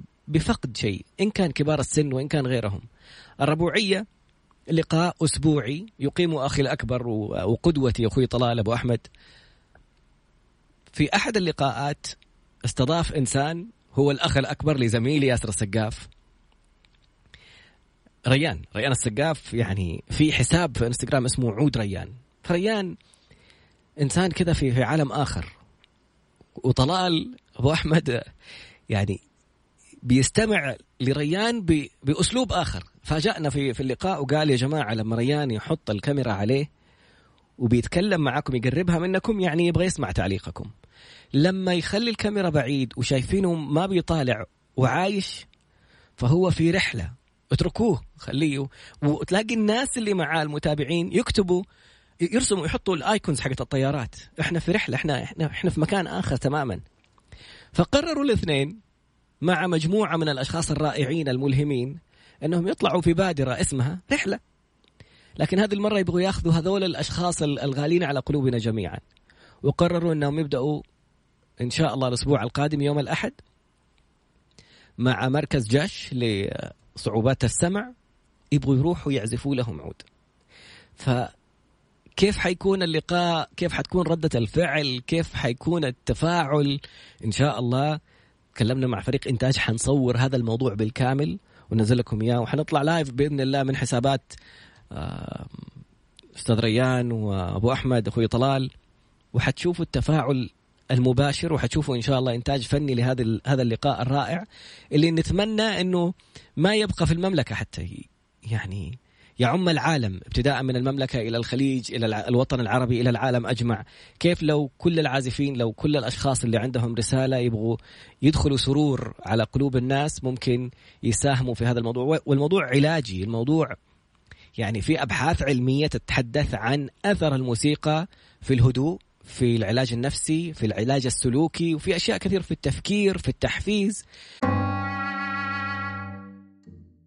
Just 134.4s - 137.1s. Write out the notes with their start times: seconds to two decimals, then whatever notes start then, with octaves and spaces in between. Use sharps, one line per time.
134.43 G2 C4 C#4